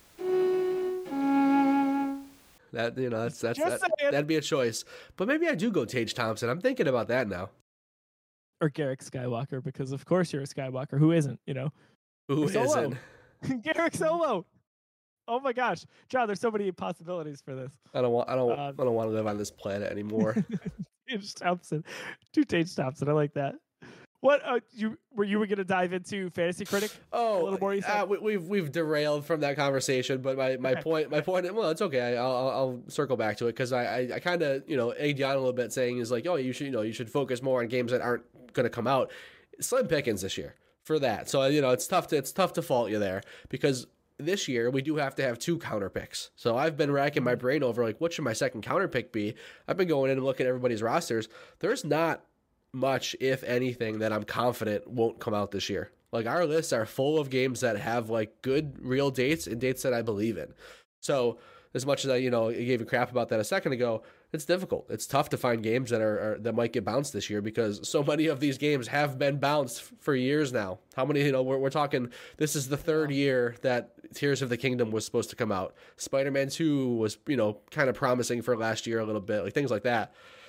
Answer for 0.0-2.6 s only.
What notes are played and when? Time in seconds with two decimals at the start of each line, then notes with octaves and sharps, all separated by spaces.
0.22 F#4
1.10 C#4